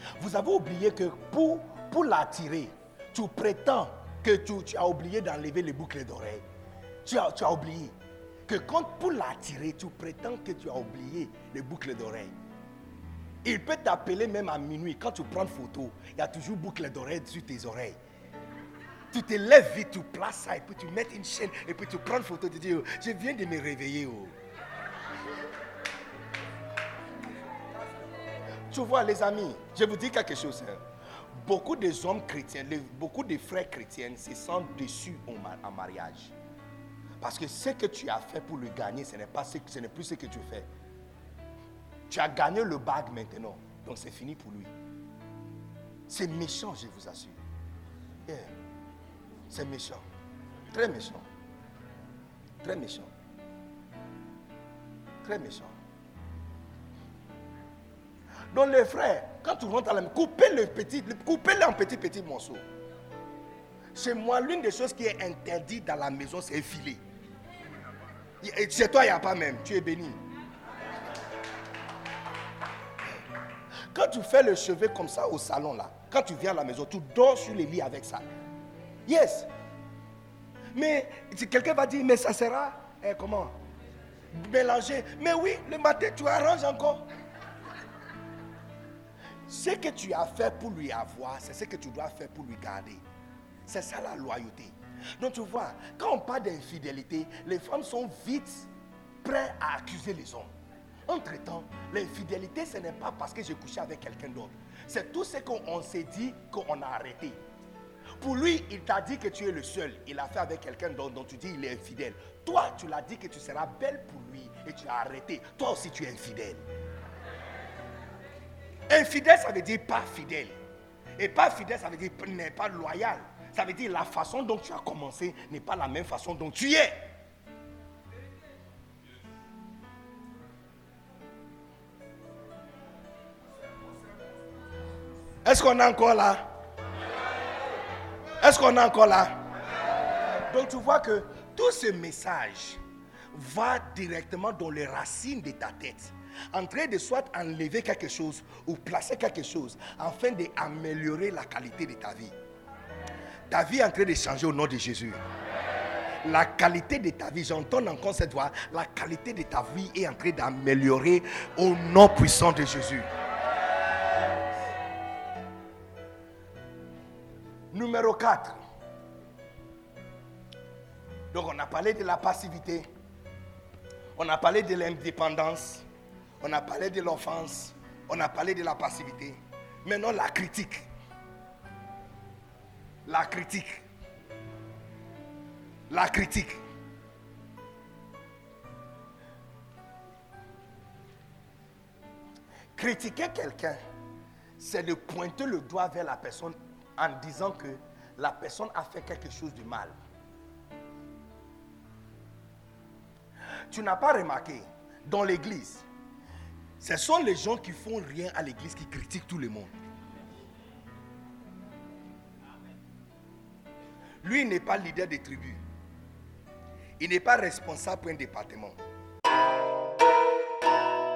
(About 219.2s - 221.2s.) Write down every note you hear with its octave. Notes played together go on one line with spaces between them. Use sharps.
C3 D#3 B5
E4 A#4 B4
B2 E4 A#5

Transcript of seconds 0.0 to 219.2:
Vous avez oublié que pour, pour l'attirer, tu prétends que tu, as oublié d'enlever les boucles d'oreilles. Tu as, tu as oublié que quand pour l'attirer, tu prétends que tu as oublié les boucles d'oreilles. Il peut t'appeler même à minuit. Quand tu prends une photo, il y a toujours boucles d'oreilles sur tes oreilles. Tu te lèves vite, tu places ça, et puis tu mets une chaîne, et puis tu prends une photo, tu dis, oh, je viens de me réveiller. Oh. Tu vois, les amis, je vous dis quelque chose. Hein. Beaucoup des hommes chrétiens, beaucoup de frères chrétiens se sentent déçus en mariage. Parce que ce que tu as fait pour le gagner, ce n'est pas ce, ce n'est plus ce que tu fais. Tu as gagné le bague maintenant, donc c'est fini pour lui. C'est méchant, je vous assure. C'est méchant. Très méchant. Très méchant. Très méchant. Donc les frères, quand tu rentres à la maison, coupez-le petit, coupez-le en petits petits morceaux. Chez moi, l'une des choses qui est interdite dans la maison, c'est filer. Chez toi, il n'y a pas même. Tu es béni. Quand tu fais le chevet comme ça au salon, là, quand tu viens à la maison, tu dors sur les lits avec ça. Yes. Mais quelqu'un va dire, mais ça sera, eh, comment? Mélanger. Mais oui, le matin, tu arranges encore. Ce que tu as fait pour lui avoir, c'est ce que tu dois faire pour lui garder. C'est ça la loyauté. Donc tu vois, quand on parle d'infidélité, les femmes sont vite prêtes à accuser les hommes. Entre-temps, l'infidélité, ce n'est pas parce que j'ai couché avec quelqu'un d'autre. C'est tout ce qu'on s'est dit qu'on a arrêté. Pour lui, il t'a dit que tu es le seul. Il a fait avec quelqu'un dont, tu dis il est infidèle. Toi, tu l'as dit que tu seras belle pour lui et tu as arrêté. Toi aussi, tu es infidèle. Infidèle, ça veut dire pas fidèle. Et pas fidèle, ça veut dire n'est pas loyal. Ça veut dire la façon dont tu as commencé n'est pas la même façon dont tu es. Est-ce qu'on est encore là? Est-ce qu'on est encore là? Donc tu vois que tout ce message va directement dans les racines de ta tête. En train de soit enlever quelque chose ou placer quelque chose afin d'améliorer la qualité de ta vie. Ta vie est en train de changer au nom de Jésus. La qualité de ta vie, j'entends encore cette voix, la qualité de ta vie est en train d'améliorer au nom puissant de Jésus. Numéro 4. Donc on a parlé de la passivité. On a parlé de l'indépendance. On a parlé de l'offense. On a parlé de la passivité. Maintenant la critique. La critique. La critique. Critiquer quelqu'un, c'est de pointer le doigt vers la personne en disant que la personne a fait quelque chose de mal. Tu n'as pas remarqué, dans l'église, ce sont les gens qui font rien à l'église qui critiquent tout le monde. Lui n'est pas leader des tribus. Il n'est pas responsable pour un département.